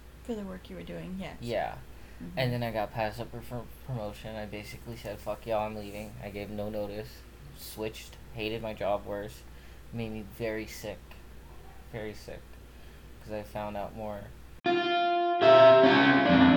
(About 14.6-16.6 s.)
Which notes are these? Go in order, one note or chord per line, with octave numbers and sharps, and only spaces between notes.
F4
G4 E5
C#4 F4
F2 D4